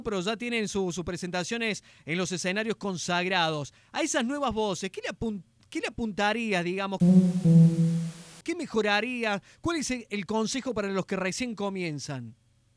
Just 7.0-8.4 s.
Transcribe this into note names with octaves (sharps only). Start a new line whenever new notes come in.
F3
F#3
E3